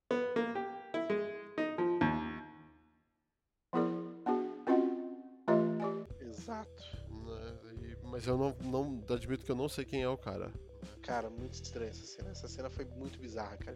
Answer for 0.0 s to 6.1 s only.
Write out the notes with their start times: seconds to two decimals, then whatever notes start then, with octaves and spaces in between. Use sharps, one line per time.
0.11 B3
0.36 A#3
0.55 G4
0.94 E4
1.10 G#3
1.58 D#4
1.78 F3
2.01 D#2
3.73 F3 B3 E4 G#4 A#4 D5
4.26 B3 D4 F#4 G#4
4.67 C4 C#4 F4 F#4 D#5 F#5
5.48 E3 A3 F4 G4 C#5 D#5
5.80 G4 D5 G#5